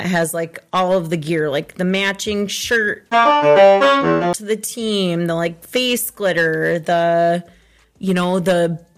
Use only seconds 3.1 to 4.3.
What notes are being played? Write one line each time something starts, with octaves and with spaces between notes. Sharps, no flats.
A#3
D4
D3
G3
C#4
E2
F3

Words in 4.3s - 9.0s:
to the team, the like face glitter, the you know the